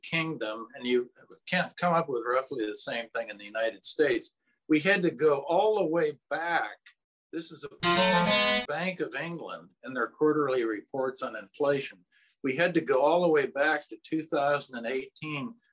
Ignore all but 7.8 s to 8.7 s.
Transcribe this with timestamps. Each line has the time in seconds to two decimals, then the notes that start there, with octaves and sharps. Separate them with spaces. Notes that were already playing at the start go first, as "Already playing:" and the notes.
7.84 F3 F4
7.97 F#3 A3
8.12 F3
8.26 G#3 B3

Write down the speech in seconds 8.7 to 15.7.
Bank of England and their quarterly reports on inflation we had to go all the way back to 2018